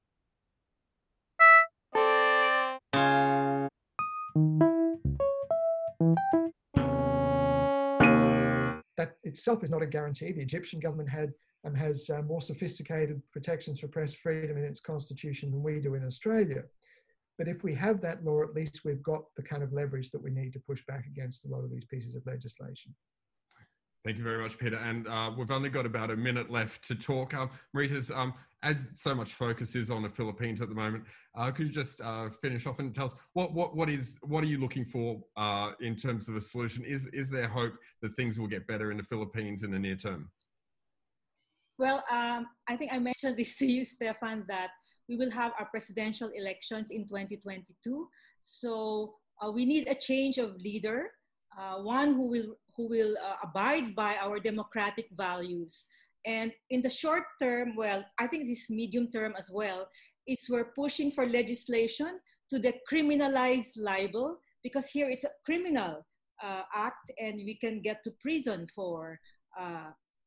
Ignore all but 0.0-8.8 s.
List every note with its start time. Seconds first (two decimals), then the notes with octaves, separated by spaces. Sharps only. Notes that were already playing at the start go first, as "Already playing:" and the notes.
1.40 E5
1.95 C4 A4 D5
2.93 C#3 F4
3.99 D#6
4.36 D#3
4.61 E4
5.05 C#2
5.20 C#5
5.51 E5
6.01 E3
6.17 G5
6.33 E4
6.76 D#2 C3 B3 C#4
8.00 D#2 C3 D#7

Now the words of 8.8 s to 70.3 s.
That itself is not a guarantee. The Egyptian government had um, has uh, more sophisticated protections for press freedom in its constitution than we do in Australia. But if we have that law, at least we've got the kind of leverage that we need to push back against a lot of these pieces of legislation. Thank you very much, Peter. And uh, we've only got about a minute left to talk. Um, Marites, um, as so much focus is on the Philippines at the moment, uh, could you just uh, finish off and tell us what, what, what is what are you looking for uh, in terms of a solution? Is is there hope that things will get better in the Philippines in the near term? Well, um, I think I mentioned this to you, Stefan, that we will have our presidential elections in 2022. So uh, we need a change of leader, uh, one who will who will uh, abide by our democratic values. And in the short term, well, I think this medium term as well, is we're pushing for legislation to decriminalize libel because here it's a criminal uh, act and we can get to prison for uh,